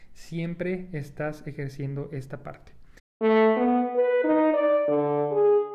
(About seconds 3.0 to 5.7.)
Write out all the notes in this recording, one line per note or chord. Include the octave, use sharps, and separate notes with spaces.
A3
B3
B4
D#4
D5
D3
G#4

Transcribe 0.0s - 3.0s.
siempre estás ejerciendo esta parte.